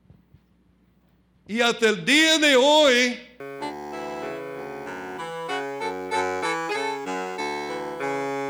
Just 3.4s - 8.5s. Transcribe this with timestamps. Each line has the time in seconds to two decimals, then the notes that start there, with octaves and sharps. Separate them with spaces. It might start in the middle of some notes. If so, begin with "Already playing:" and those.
Already playing: C#3
3.60 D2 D4
3.92 E3 E4
4.23 C#3
4.54 D2
4.86 F#2
5.18 E3
5.49 C#3 F#4
5.80 F#2 A4
6.12 F#2 A4
6.43 E3 A4
6.70 G#4
6.75 C#3 A4
7.06 F#2
7.38 D2 A4
7.69 E3
8.01 C#3